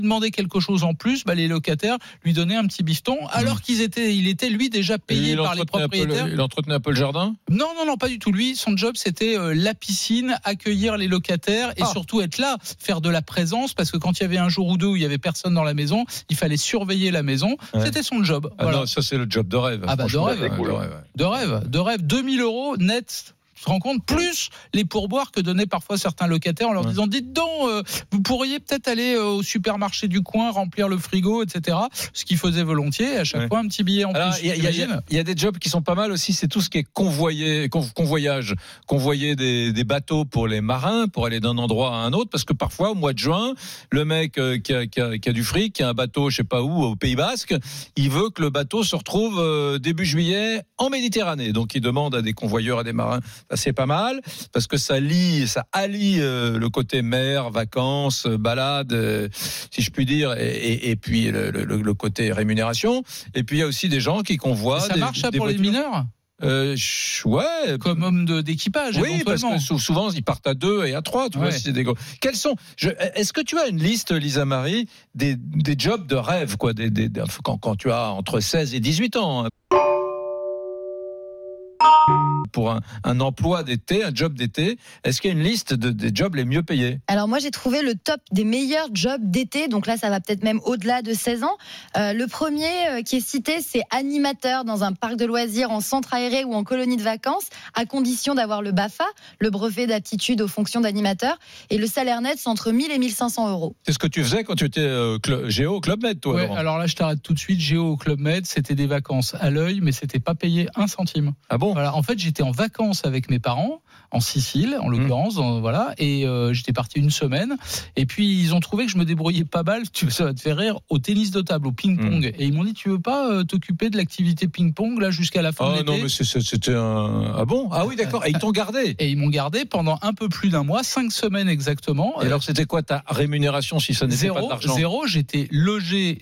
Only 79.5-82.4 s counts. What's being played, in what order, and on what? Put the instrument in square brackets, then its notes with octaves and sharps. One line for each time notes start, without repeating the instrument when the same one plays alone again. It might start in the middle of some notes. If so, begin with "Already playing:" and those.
[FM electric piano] F#4 D5 [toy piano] A5 C6
[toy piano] A#5 D#6
[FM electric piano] D3 F#4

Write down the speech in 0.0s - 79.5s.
demandait quelque chose en plus, bah, les locataires lui donnaient un petit bifton alors qu'ils étaient, il était lui déjà payé par les le- propriétaires. il entretenait un peu le jardin? Non, non, non, pas du tout. Lui, son job, c'était euh, la piscine, accueillir les locataires et Ah. surtout être là, faire de la présence, parce que quand il y avait un jour ou deux où il y avait personne dans la maison, il fallait surveiller la maison. Ouais. C'était son job. Ah Voilà. non, ça c'est le job de rêve. Ah bah, de rêve. Cool. de rêve. De rêve, de rêve. 2000 euros net. Tu te rends compte plus les pourboires que donnaient parfois certains locataires en leur Ouais. disant dites donc euh, vous pourriez peut-être aller euh, au supermarché du coin remplir le frigo etc ce qu'ils faisaient volontiers à chaque Ouais. fois un petit billet en Alors, plus il y, a- y y des jobs qui sont pas mal aussi. C'est tout ce qui est convoyé, con- convoyage, convoyer des, des bateaux pour les marins pour aller d'un endroit à un autre. Parce que parfois, au mois de juin, le mec euh, qui, a, qui a- qui a du fric, qui a un bateau, je sais pas où, au Pays Basque, il veut que le bateau se retrouve début juillet en Méditerranée. Donc, il demande à des convoyeurs, à des marins. C'est pas mal parce que ça lie, ça allie euh, le côté mer, vacances, euh, balade, euh, si je puis dire, et, et- et puis le, le- le côté rémunération. Et puis il y a aussi des gens qui convoient. ça des- marche ça des pour les mineurs? Euh, ouais. comme homme d'équipage Oui, parce que sou- souvent ils partent à deux et à trois. Tu vois, Ouais. si c'est des gros. Quels sont je- Est-ce que tu as une liste, Lisa Marie, des, des jobs de rêve, quoi, des, des- des- quand, quand tu as entre 16 et 18 ans hein,